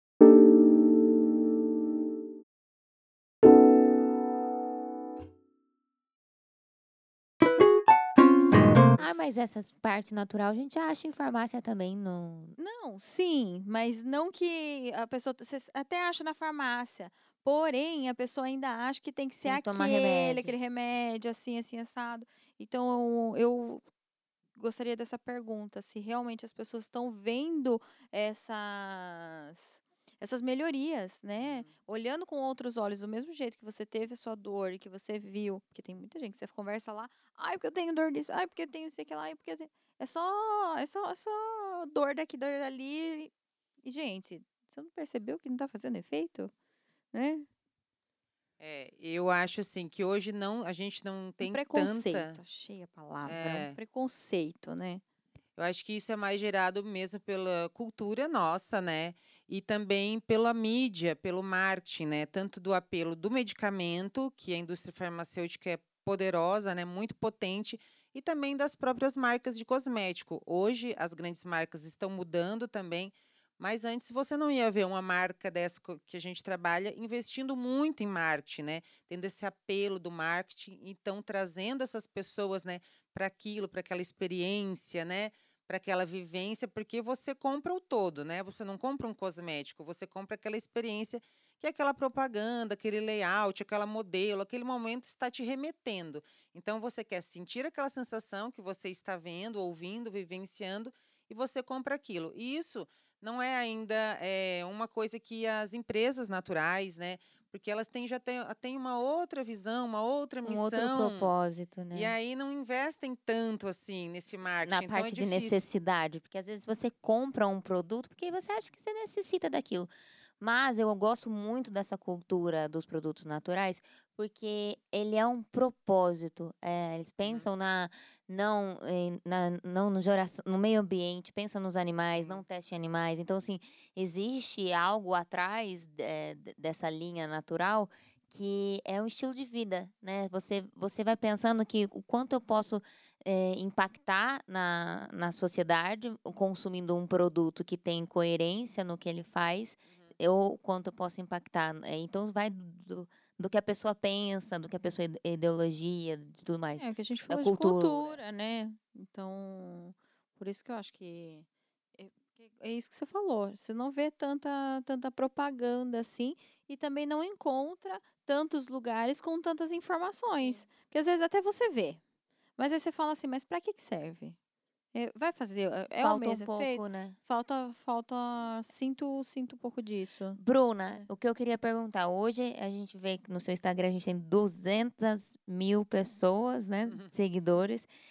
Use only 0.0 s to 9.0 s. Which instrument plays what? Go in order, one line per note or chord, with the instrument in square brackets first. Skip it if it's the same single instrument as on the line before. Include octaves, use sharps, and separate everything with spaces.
[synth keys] A#3 D4 D#4 G4 A4
[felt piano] B3 C#4 D#4 F#4 A4
[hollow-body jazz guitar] E4 B4
F#4 G#4
F#5 A5
C4 C#4 F4
G2 A#2 D#3 E3 F#3 G#3
C3 A3 A#3 C5